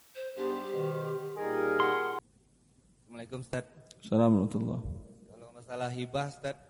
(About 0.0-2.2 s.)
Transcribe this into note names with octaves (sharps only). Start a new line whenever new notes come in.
C5
G#2 G3 B3 D4 G4 C5
B2 D#3
A#2 G3 D#4 G#4 A#4
F#5 C6